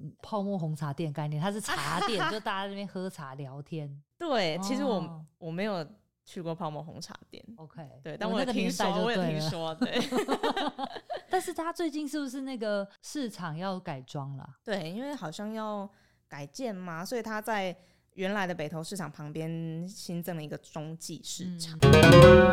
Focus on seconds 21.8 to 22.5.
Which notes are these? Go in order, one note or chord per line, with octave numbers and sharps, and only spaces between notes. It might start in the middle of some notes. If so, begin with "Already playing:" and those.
E1 C#3
D#3
D2 C#3 E3
F3
E1 F#3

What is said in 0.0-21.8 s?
泡沫红茶店概念，它是茶店， 就大家在那边喝茶聊天。对，其实我我没有。去过泡沫红茶店，OK，对，但我有听说，我有听说，对。但是他最近是不是那个市场要改装了？对，因为好像要改建嘛，所以他在原来的北投市场旁边新增了一个中继市场。